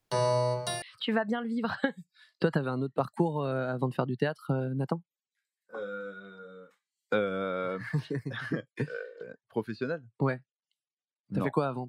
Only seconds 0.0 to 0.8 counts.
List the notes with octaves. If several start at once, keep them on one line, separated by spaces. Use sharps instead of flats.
B2
F4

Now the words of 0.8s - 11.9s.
Tu vas bien le vivre. Toi, t'avais un autre parcours euh, avant de faire du théâtre, euh, Nathan? Euh, euh, euh, professionnel? Ouais. T'as fait quoi avant?